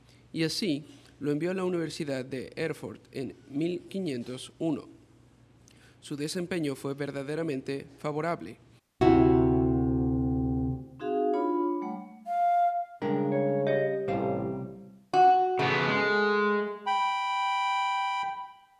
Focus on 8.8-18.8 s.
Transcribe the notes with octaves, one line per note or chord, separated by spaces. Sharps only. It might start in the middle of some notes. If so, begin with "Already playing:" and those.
D2 C3 E4 F#4
C4 D#4 F#4 G#4 F5
D4 F4 C#5 B5
G3 A3 F#5
F5
C#3 G3 G#3 D4 A#4
C#5
G4 C#5 D#5
A1 C3 G3 C5 F5
F#4
C#3 A3 B3
G#3
G5 B5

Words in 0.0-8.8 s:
Y así lo envió a la Universidad de Erfurt en 1501. Su desempeño fue verdaderamente favorable